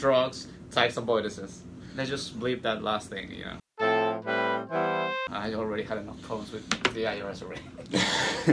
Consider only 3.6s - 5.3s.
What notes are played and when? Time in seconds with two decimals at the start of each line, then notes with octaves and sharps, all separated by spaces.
3.79 A2 F3 C4 A4
4.25 A2 G3 C4 B4
4.70 E3 G3 B3 E4 C5